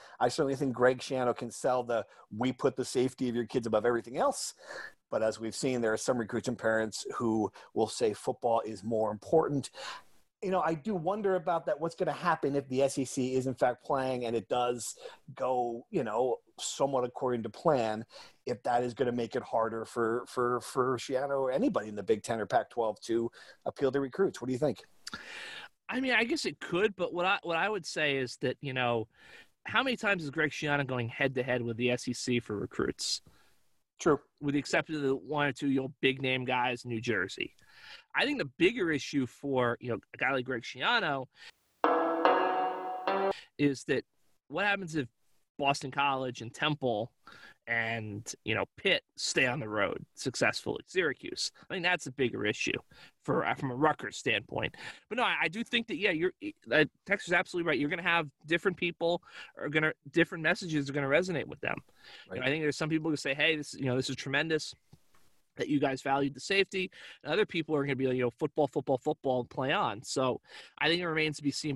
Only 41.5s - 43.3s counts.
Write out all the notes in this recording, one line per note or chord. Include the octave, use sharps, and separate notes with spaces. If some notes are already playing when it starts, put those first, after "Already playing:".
E3
F#3
G3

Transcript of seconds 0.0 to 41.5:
I certainly think Greg Schiano can sell the we put the safety of your kids above everything else. But as we've seen, there are some recruits and parents who will say football is more important. You know, I do wonder about that. What's going to happen if the SEC is in fact playing and it does go, you know, somewhat according to plan? If that is going to make it harder for for for Schiano or anybody in the Big Ten or Pac-12 to appeal to recruits. What do you think? I mean, I guess it could, but what I what I would say is that you know, how many times is Greg Schiano going head to head with the SEC for recruits? True. With the exception of the one or two you know big name guys in New Jersey. I think the bigger issue for you know a guy like Greg Schiano